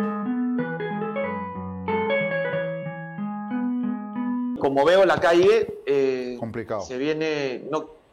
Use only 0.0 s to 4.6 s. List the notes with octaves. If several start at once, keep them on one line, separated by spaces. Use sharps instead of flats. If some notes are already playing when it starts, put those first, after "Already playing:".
Already playing: G#3 A4
B3
E3 B4
G#4
G#3
A4
C#5
F#2 B4
F#2
G#3 A4
C#5
E3
C#5
B4
E3 C#5
E3
G#3
B3
G#3
B3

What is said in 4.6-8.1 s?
como veo la calle, eh, Complicado. se viene, no,